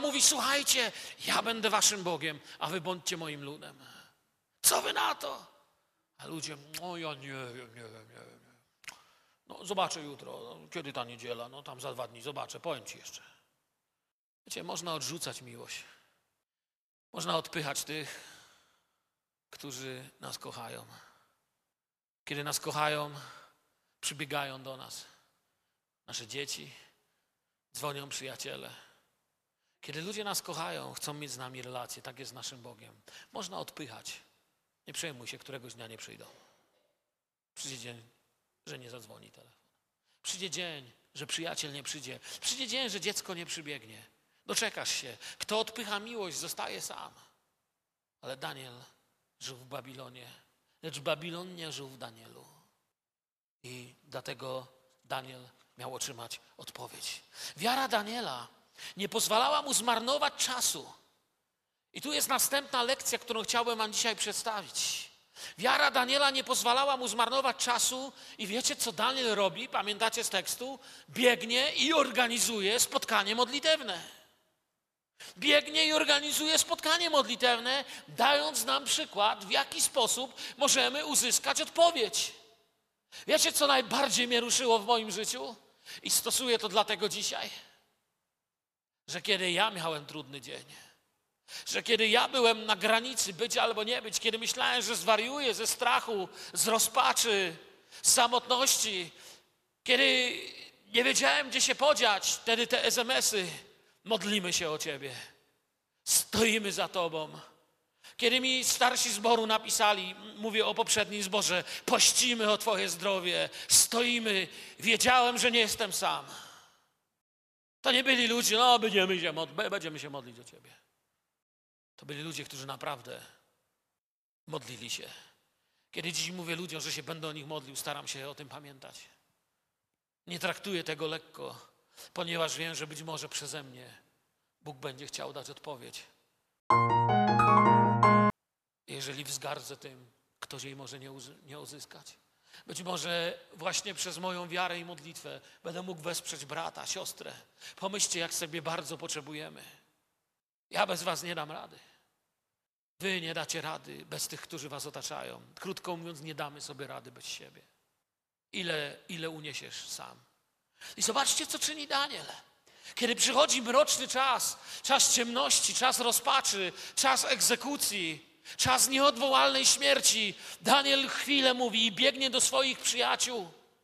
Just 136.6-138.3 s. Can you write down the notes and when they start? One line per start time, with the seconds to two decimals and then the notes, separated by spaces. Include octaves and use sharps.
136.70 A#2 C6
136.90 A#2 A#5
137.09 G#3 F#5
137.27 A#2 G#5
137.39 D#6
137.47 G#3 C#6
137.57 C6
137.65 A#2 A#5
137.84 A#2
138.03 G#3 C6